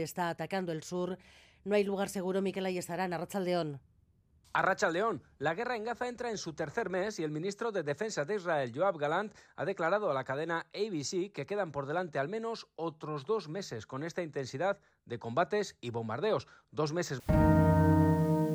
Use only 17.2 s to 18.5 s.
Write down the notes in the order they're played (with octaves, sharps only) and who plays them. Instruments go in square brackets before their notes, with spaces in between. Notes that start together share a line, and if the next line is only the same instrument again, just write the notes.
[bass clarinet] F#2 [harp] D#3 [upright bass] E3 A3 [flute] D#4